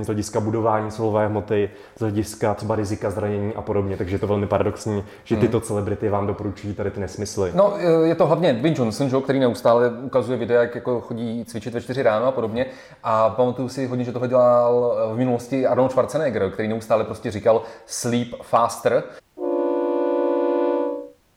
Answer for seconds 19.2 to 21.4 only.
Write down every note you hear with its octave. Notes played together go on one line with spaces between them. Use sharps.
C#4 D4 F4 B4 C#5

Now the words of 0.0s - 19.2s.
z hlediska budování silové hmoty, z hlediska třeba rizika zranění a podobně, takže je to velmi paradoxní, že hmm. tyto celebrity vám doporučují tady ty nesmysly. No, je to hlavně Dwayne Johnson, který neustále ukazuje videa, jak jako chodí cvičit ve 4 ráno a podobně. A pamatuju si hodně, že toho dělal v minulosti minulosti Arnold Schwarzenegger, který neustále prostě říkal sleep faster,